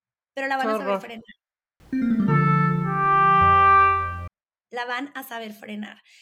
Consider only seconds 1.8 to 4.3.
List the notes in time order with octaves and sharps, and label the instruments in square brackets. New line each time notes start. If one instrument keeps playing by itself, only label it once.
[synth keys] C4
A#3
A3
G3
[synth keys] D3 F3 [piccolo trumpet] A4
[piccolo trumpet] G4
[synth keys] F2